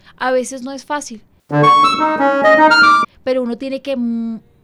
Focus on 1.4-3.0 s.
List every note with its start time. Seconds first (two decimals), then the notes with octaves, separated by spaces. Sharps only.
1.51 D3
1.63 C#6
1.84 E6
1.99 D#4
2.19 C#4
2.44 D#5
2.58 D#4
2.71 F6
2.83 D6